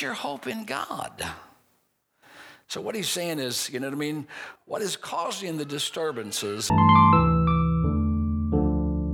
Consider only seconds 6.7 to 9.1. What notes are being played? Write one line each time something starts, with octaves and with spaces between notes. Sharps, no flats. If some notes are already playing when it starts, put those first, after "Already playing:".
Already playing: G2 E3 A3 A5 A#5
C6
C6
D6
D2 C3 E3 E6
D6
E2 D3 A3
D2 D3 F3